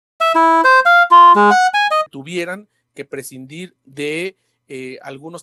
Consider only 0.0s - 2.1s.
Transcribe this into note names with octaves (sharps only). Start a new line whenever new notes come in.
E5
E4
C5
F5
F4
G#3
F#5
G#5
D#5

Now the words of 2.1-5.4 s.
tuvieran que prescindir de eh, algunos